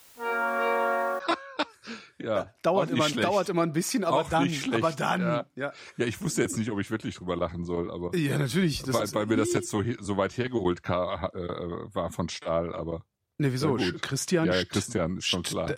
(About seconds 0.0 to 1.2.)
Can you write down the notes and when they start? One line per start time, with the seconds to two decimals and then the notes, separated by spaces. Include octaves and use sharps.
0.19 A#3 C#4 F#4 A#4
0.57 A#4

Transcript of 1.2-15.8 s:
ja, Dauert immer, schlecht. dauert immer ein bisschen, aber Auch dann, aber dann, ja. ja. Ja, ich wusste jetzt nicht, ob ich wirklich drüber lachen soll, aber Ja, natürlich. Das weil, ist, weil mir das jetzt so, so weit hergeholt äh, war von Stahl, aber Ne, wieso? Christian Ja, ja, St- Christian, ist schon klar.